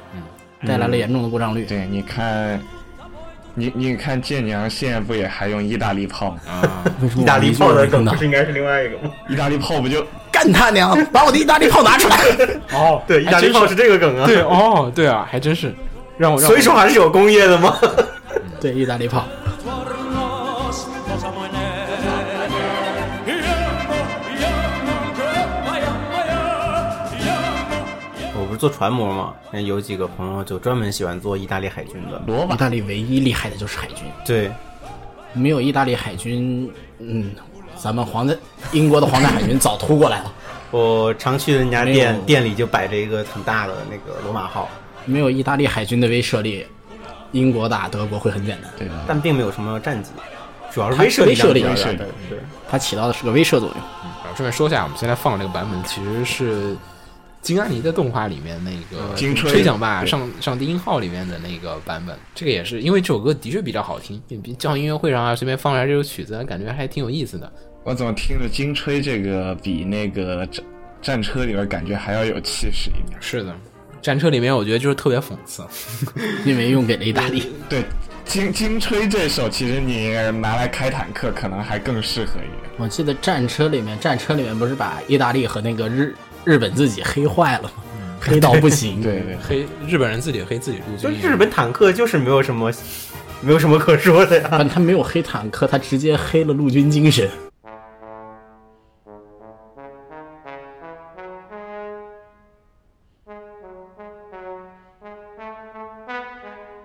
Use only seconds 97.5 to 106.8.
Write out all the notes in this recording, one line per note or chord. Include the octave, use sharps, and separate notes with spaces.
A2
A2
G#2
A2
C#3
D#3
C#3
E3
F#3
G#3
G#3
F#3
G#3
F#3
G#3
A3
A3
B3
G#3